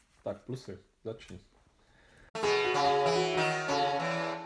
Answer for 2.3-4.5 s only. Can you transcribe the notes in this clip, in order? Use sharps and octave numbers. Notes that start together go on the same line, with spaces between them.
A3
B2 B3 G#4
F#4
C#3 C#4
G#4
E3 E4 G#4
F#4
D#3 D#4 F#4
C#3 C#4 A4
E2 E3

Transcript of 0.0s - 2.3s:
Tak plusy, začni.